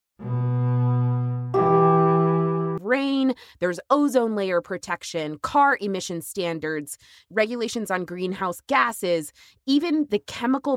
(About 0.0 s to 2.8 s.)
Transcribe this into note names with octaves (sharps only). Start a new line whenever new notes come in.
B2
E3 G4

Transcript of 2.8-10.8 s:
rain. There's ozone layer protection, car emission standards, regulations on greenhouse gases, even the chemical